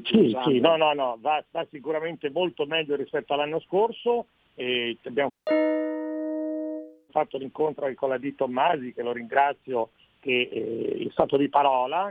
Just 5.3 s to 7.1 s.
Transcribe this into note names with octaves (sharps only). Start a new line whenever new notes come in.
D#4 B4 D#5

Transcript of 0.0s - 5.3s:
Sì, sì, no, no, no, va, va sicuramente molto meglio rispetto all'anno scorso e abbiamo